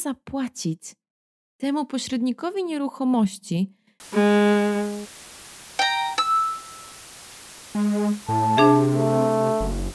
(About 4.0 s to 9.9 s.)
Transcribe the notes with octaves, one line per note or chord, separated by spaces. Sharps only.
G#3
G5 A#5
E6
G#3
A2 A5
C3 D4 G#4 E5
A3
F#1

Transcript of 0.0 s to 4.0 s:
zapłacić temu pośrednikowi nieruchomości